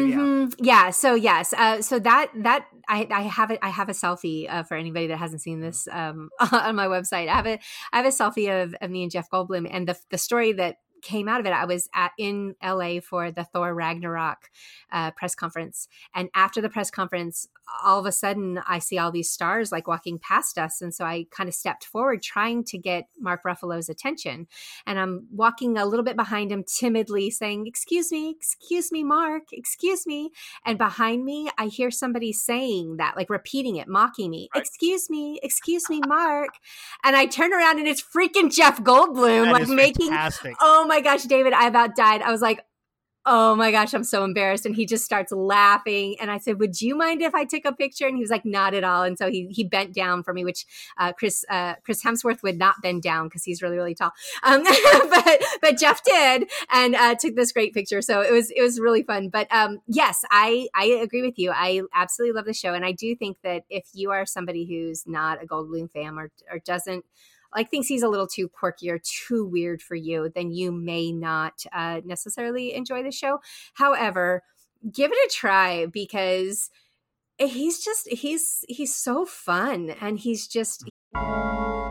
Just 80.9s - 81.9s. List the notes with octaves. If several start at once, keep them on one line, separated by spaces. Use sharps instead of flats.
G1 G#3 A3 C#4 F5 B5 C#6 F6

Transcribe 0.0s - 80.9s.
So yeah. Mhm. yeah. So yes. Uh, so that that I, I have it. I have a selfie uh, for anybody that hasn't seen this um, on my website. I have a I have a selfie of, of me and Jeff Goldblum, and the the story that came out of it. I was at in LA for the Thor Ragnarok uh, press conference, and after the press conference, all of a sudden I see all these stars like walking past us, and so I kind of stepped forward trying to get Mark Ruffalo's attention, and I'm walking a little bit behind him timidly, saying, "Excuse me, excuse me, Mark, excuse me," and behind me I hear somebody saying that, like repeating it, mocking me, Right. "Excuse me, excuse me, Mark," and I turn around and it's freaking Jeff Goldblum, That like making fantastic. Oh my gosh, David, I about died. I was like, oh my gosh, I'm so embarrassed. And he just starts laughing. And I said, would you mind if I took a picture? And he was like, not at all. And so he, he bent down for me, which uh, Chris, uh, Chris Hemsworth would not bend down because he's really, really tall. Um, but, but Jeff did and uh, took this great picture. So it was, it was really fun. But um, yes, I, I agree with you. I absolutely love the show. And I do think that if you are somebody who's not a Goldblum fan or, or doesn't, like thinks he's a little too quirky or too weird for you, then you may not uh, necessarily enjoy the show. However, give it a try because he's just he's he's so fun and he's just mm-hmm.